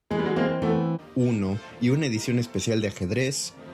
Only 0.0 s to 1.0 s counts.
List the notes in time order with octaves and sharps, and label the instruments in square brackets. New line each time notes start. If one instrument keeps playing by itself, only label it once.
[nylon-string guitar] E3 [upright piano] G#3
[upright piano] G3
F#3 G#3
[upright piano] G#3 A#3 [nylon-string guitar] C4
[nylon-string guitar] E3 [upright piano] A3 B3